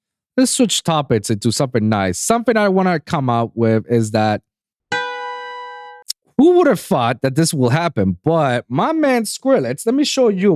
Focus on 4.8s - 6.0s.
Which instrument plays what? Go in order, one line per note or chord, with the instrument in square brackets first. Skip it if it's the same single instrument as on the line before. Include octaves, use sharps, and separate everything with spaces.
[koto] B4 [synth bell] G#5 G6 [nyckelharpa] B5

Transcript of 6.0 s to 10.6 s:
who would have thought that this will happen? But my man Skrillex, let me show you.